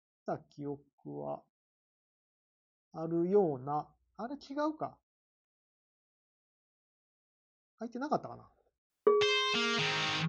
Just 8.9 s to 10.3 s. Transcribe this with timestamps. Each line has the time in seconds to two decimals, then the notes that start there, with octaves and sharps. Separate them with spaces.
9.07 G#4
9.22 C5
9.55 A#3
9.79 D#3 C4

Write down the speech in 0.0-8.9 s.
た記憶はあるような。あれ違うか。入ってなかったかな？